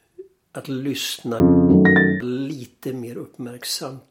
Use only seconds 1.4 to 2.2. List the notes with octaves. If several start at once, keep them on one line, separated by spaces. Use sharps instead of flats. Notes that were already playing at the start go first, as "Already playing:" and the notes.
Already playing: F2 C#3 F3
F#2 D#3 F#3 A3
A#6
A6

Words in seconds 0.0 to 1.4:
att lyssna